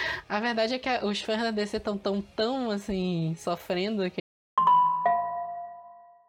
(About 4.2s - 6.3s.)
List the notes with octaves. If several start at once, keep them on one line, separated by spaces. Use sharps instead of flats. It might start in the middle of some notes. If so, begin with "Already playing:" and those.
C6
B5
F5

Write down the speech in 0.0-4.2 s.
A verdade é que a- os fãs da DC estão tão, tão, assim, sofrendo que